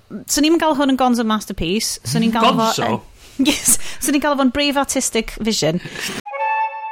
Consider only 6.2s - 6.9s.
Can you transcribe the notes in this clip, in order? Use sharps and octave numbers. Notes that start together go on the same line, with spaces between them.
G#5
C#5
A5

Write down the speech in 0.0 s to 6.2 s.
So ni'n gael hwn yn Gonzo Masterpiece. So ni'n gael Gonzo? Fo, yes. So ni'n gael fo'n brave artistic vision.